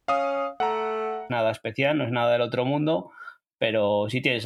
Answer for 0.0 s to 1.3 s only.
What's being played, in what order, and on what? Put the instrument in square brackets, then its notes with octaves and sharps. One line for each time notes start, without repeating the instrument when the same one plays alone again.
[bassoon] C#4 [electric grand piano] F5 D#6
[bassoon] A3 [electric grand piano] F#5 A#5